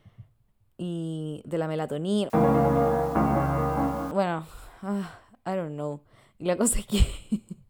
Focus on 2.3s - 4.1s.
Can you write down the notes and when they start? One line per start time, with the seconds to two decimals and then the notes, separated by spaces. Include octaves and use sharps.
2.33 C#2 C#3 E3 A#3
2.43 C#4
2.54 A#3
2.65 C#4
2.76 A#3
3.15 C#2 C#3 E3 C#4
3.36 C#4
3.57 A#3
3.77 C#4